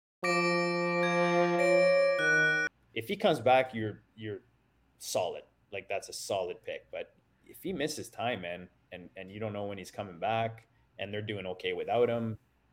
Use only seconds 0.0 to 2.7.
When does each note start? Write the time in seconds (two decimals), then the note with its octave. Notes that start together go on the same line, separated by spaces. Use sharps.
0.24 F3 D6 A#6 D7
1.03 G#6
1.59 C#5 A#6 D7
2.19 D#3 F#6